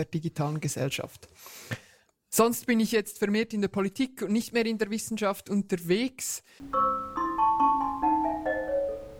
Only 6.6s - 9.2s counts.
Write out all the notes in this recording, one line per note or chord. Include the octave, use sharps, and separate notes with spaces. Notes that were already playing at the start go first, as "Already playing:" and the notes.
Already playing: C#4
C5 C#6 E6
E4 C6 D#6
A5 C#6
C#4 A5 C#6
G#5 C6
D#4 F#5 A5
E5 G#5
C5 D#5 F#5
C#5
A4